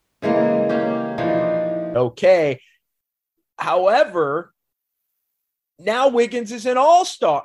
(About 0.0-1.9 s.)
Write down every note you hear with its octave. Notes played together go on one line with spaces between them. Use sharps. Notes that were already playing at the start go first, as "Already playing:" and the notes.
C#3 E3 G#3 A#3
A#3 C#4 G4
E3 F3 D4 D#4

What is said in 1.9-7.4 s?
okay. However, now Wiggins is an all star.